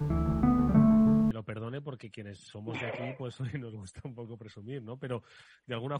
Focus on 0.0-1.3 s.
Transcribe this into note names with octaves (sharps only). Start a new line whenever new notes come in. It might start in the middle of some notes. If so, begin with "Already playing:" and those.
Already playing: D3
D2 E3
D2
D3 B3
D2
G3
D3 A3
D3
D3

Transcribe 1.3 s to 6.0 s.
lo perdone, porque quienes somos de aquí, pues nos gusta un poco presumir, ¿no? Pero de alguna